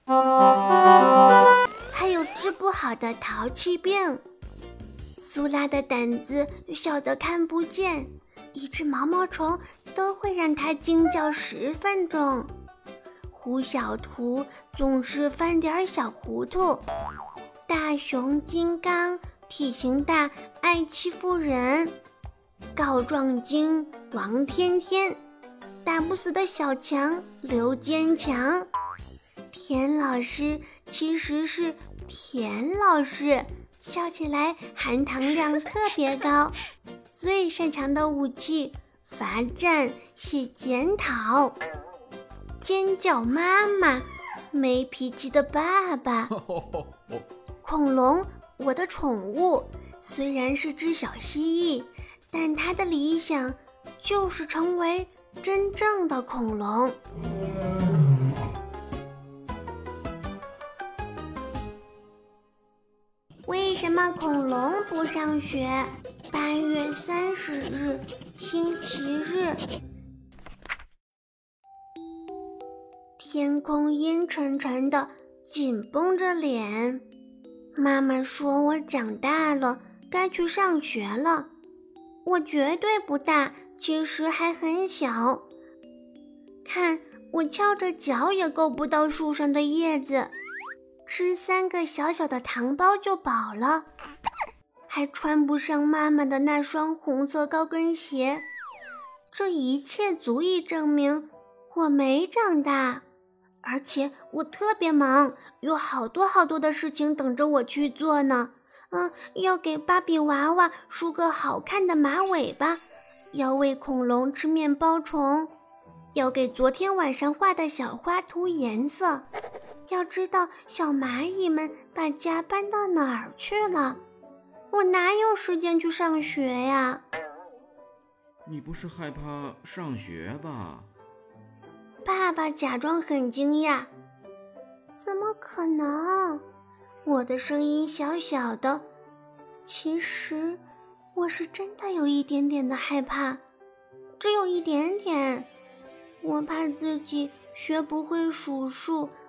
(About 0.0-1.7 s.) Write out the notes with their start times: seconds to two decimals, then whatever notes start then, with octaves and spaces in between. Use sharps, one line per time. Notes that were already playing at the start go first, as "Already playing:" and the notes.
0.09 C4
0.24 C4
0.39 G3
0.54 G3
0.69 F#4
0.84 G3
0.99 C4
1.15 G3
1.29 B4
1.44 B4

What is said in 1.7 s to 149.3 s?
还有治不好的淘气病。苏拉的胆子小得看不见，一只毛毛虫都会让它惊叫十分钟。胡小图总是犯点小糊涂。大熊金刚。体型大，爱欺负人，告状精王天天，打不死的小强刘坚强，田老师其实是田老师，笑起来含糖量特别高，最擅长的武器罚站写检讨，尖叫妈妈，没脾气的爸爸，恐龙。我的宠物。虽然是只小蜥蜴，但他的理想就是成为真正的恐龙。为什么恐龙不上学？八月三十日，星期日，天空阴沉沉的，紧绷着脸。妈妈说：“我长大了，该去上学了。”我绝对不大，其实还很小。看，我翘着脚也够不到树上的叶子，吃三个小小的糖包就饱了，还穿不上妈妈的那双红色高跟鞋。这一切足以证明我没长大。而且我特别忙，有好多好多的事情等着我去做呢。嗯，要给芭比娃娃梳个好看的马尾巴，要喂恐龙吃面包虫，要给昨天晚上画的小花涂颜色，要知道小蚂蚁们把家搬到哪儿去了。我哪有时间去上学呀？你不是害怕上学吧？爸爸假装很惊讶：“怎么可能？”我的声音小小的，其实我是真的有一点点的害怕，只有一点点。我怕自己学不会数数，